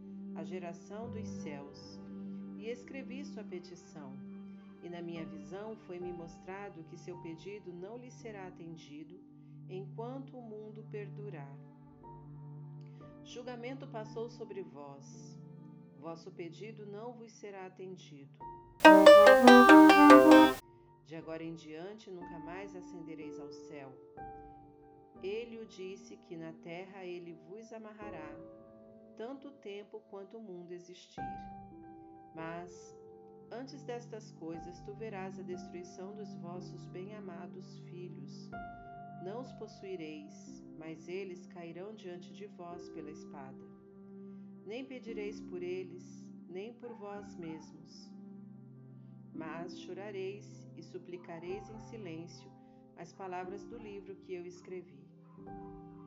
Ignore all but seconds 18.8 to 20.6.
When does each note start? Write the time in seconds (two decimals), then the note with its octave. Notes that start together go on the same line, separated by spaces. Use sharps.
18.85 G3 D#4
19.06 D5
19.13 G#3
19.26 C4
19.41 B3
19.47 G4
19.68 G3 D#4
19.89 G4
19.96 D4
20.10 C3
20.24 D#4
20.31 C4